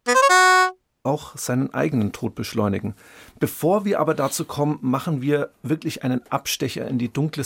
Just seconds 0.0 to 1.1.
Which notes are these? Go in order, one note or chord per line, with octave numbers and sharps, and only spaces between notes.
B3
C5
C#5
F#4